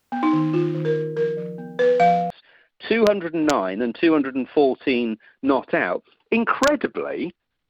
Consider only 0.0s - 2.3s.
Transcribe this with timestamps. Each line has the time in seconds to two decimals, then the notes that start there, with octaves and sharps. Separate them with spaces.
0.12 B3
0.23 D#4
0.33 D#3
0.53 D#3 F4
0.74 D#3
0.85 A#4
0.96 D#3
1.16 F3 A#4
1.37 F3
1.58 B3
1.79 B3 B4
1.99 F3 F5